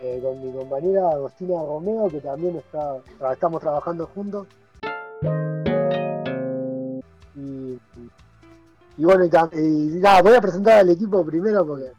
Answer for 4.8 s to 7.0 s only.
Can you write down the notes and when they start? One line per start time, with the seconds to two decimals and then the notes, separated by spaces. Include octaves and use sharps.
4.83 A4 F5
5.22 D#3 C5 D#5
5.66 F#3 A#3 G#4
5.91 D#5 A#5
6.26 C3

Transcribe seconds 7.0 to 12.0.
y y bueno, y, nada, voy a presentar al equipo primero porque.